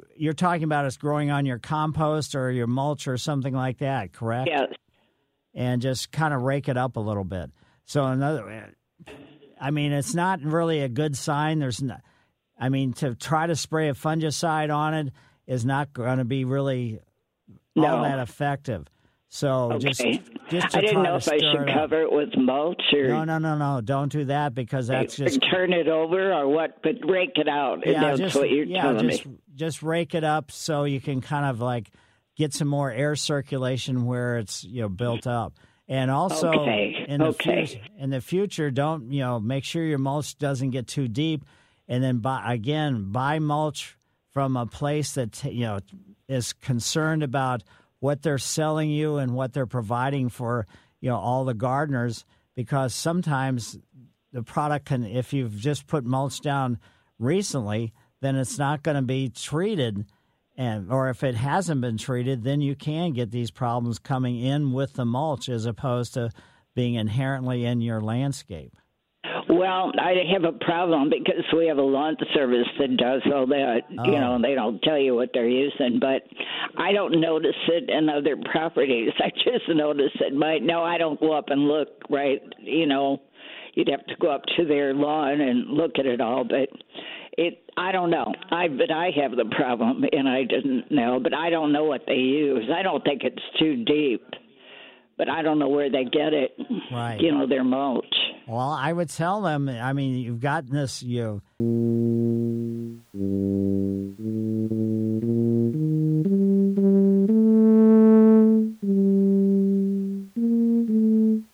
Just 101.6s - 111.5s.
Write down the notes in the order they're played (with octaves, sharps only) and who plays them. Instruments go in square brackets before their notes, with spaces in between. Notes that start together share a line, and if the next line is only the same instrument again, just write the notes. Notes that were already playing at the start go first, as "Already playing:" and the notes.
Already playing: [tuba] A#2
G2
A2
A2
A#2
D#3
G3
G3
A3
G3
A#3
A3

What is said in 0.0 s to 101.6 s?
You're talking about it's growing on your compost or your mulch or something like that, correct? Yes. And just kind of rake it up a little bit. So another, I mean, it's not really a good sign. There's not. I mean, to try to spray a fungicide on it is not going to be really all No. that effective. So Okay. just just to I didn't know if I should it cover it with mulch or No, no, no, no! Don't do that because that's just turn it over or what, but rake it out. yeah, That's just what you're yeah, telling just me. just rake it up so you can kind of like get some more air circulation where it's you know built up. And also Okay, in the okay. future, in the future, don't you know make sure your mulch doesn't get too deep, and then buy again buy mulch from a place that you know is concerned about what they're selling you and what they're providing for you know all the gardeners because sometimes the product can if you've just put mulch down recently then it's not going to be treated. And or if it hasn't been treated then you can get these problems coming in with the mulch as opposed to being inherently in your landscape Well, I have a problem because we have a lawn service that does all that. You Oh. know, they don't tell you what they're using, but I don't notice it in other properties. I just notice it. My no, I don't go up and look. Right, you know, you'd have to go up to their lawn and look at it all, but. It, I don't know. I but I have the problem, and I didn't know. But I don't know what they use. I don't think it's too deep, but I don't know where they get it. Right. You know, their mulch. well i would tell them i mean you've gotten this you